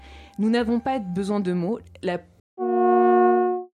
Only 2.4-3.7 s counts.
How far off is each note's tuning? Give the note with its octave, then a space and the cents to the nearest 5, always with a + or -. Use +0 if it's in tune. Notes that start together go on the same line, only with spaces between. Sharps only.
A#3 +0 F#4 -35